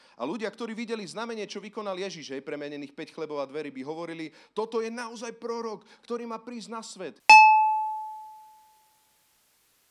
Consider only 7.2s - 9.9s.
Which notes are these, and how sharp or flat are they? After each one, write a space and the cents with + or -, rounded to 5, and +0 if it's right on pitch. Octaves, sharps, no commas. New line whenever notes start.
A5 -30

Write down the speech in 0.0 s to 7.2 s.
A ľudia, ktorí videli znamenie, čo vykonal Ježiš, hej, premenených 5 chlebov a dverí, by hovorili, toto je naozaj prorok, ktorý má prísť na svet.